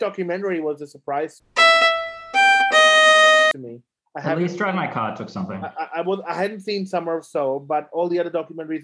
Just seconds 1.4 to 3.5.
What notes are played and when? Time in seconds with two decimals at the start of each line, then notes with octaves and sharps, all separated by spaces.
1.56 E5
2.34 G5
2.72 D#5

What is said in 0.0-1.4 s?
documentary was a surprise